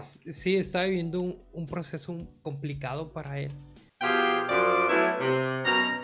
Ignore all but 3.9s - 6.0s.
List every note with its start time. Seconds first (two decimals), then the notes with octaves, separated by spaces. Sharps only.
4.02 B2 F3 F4 G4 G#4 G5
4.49 F#2 F3 D5
4.89 F#3 A3 B3 C#4 E4
5.20 C3
5.65 F#2 B2 C#4 A#5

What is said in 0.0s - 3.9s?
Sí, estaba viviendo un, proceso complicado para él.